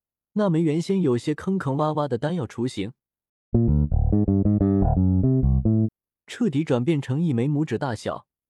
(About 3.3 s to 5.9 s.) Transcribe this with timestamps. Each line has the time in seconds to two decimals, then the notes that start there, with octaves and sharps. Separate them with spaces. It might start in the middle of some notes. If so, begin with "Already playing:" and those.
3.54 A#2
3.68 D2
3.91 D1
4.12 G#2
4.28 G2
4.45 G#2
4.61 G2
4.82 D1
4.97 F#2
5.23 C3
5.43 C2
5.65 A2